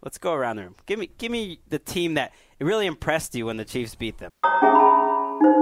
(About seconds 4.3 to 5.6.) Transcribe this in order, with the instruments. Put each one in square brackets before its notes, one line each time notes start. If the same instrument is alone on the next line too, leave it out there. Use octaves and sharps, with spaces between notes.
[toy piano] C#5 A#5 D#6
C#4 G#4 E5 A#5
A5 B5
D#4 C5